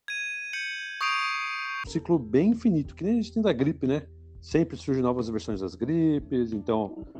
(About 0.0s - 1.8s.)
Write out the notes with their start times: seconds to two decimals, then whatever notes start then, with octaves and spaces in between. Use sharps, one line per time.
0.08 G#6 D#7
0.53 G6 C#7 F#7
1.01 C#6 D#6 G6 C7 D7 F7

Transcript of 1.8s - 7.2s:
ciclo bem infinito, que nem a gente tem da gripe, né? Sempre surgem novas versões das gripes, então